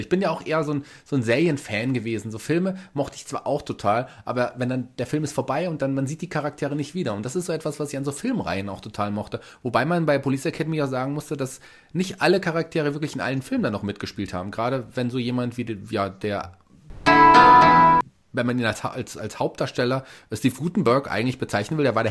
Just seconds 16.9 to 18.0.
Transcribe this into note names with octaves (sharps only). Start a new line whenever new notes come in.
D3 E4
F#3 B3 F4
E3 E4